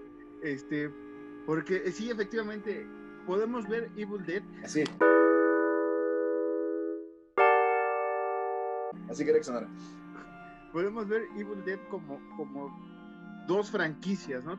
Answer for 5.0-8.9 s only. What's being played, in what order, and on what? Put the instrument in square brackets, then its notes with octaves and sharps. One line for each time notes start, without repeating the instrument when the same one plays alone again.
[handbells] E4 G#4 B4 D5
G4 A#4 D5 F#5 A5